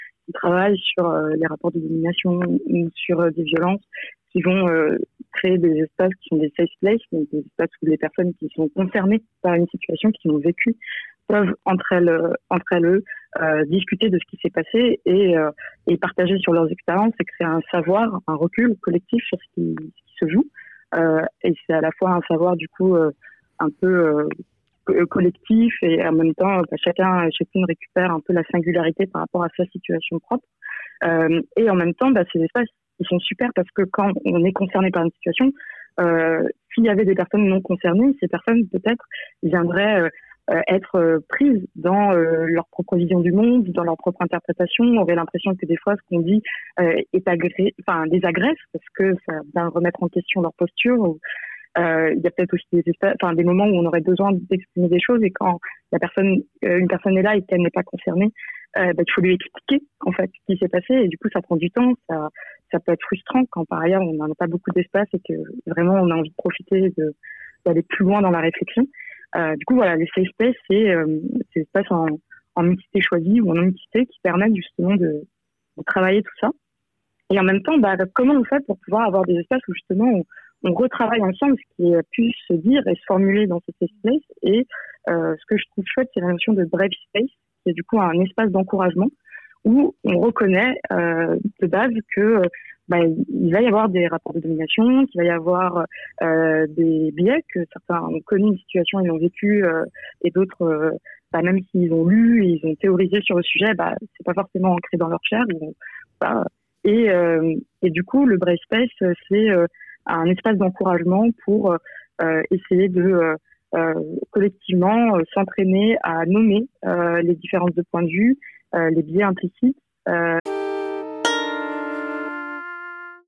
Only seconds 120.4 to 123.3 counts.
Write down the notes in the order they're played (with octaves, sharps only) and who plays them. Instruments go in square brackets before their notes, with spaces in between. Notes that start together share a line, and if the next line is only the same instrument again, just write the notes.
[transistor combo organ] D#4 A4 [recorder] G4
[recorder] D4 [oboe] F4 [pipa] A#4